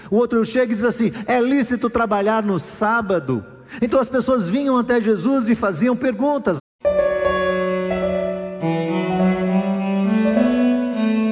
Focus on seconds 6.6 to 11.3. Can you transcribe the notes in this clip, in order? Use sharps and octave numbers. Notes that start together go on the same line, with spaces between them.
F#3 D5
C#5
C#5
E5
D5
E3
F#3
F#5
F#3 C#5 E5
G3
G3
A3
D5
B3 C#5 E5
A3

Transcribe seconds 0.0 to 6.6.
O outro chega e diz assim: é lícito trabalhar no sábado? Então as pessoas vinham até Jesus e faziam perguntas.